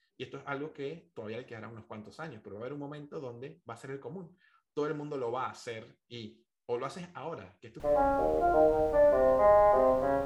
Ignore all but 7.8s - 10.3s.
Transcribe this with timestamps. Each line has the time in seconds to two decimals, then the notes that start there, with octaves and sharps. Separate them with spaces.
7.83 D3
7.95 C#4
8.18 D#2
8.40 F4
8.53 D#3
8.72 D#3
8.93 D4
9.12 C3
9.38 G#3
9.73 C3
10.01 C#3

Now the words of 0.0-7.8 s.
Y esto es algo que todavía le quedará unos cuantos años, pero va a haber un momento donde va a ser el común. Todo el mundo lo va a hacer y o lo haces ahora, que es tu